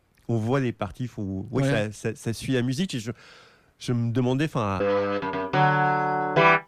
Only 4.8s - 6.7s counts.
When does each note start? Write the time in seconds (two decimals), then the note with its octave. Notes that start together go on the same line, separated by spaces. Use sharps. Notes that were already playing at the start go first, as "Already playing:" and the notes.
Already playing: G2
5.22 F#2
5.33 F#2
5.53 D3 F#3
6.36 E3 G3